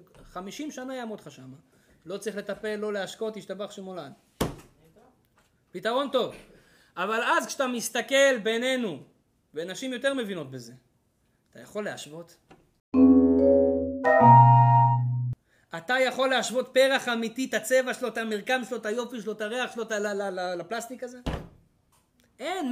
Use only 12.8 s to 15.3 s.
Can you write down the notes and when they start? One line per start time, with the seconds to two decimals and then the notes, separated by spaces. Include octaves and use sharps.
12.94 E2 C4 C#4
13.39 C#5
14.04 B4 D#5 E5 G5 A#6
14.20 B2 A#3 F5 G#5 A#5